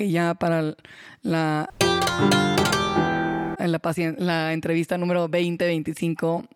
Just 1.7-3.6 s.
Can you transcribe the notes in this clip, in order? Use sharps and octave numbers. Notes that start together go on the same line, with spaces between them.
F2 G4
G4
F4
D3 G3
F4
E1 G4
F4
G4
E2 E3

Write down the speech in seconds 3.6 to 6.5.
la, la entrevista número 20, 25,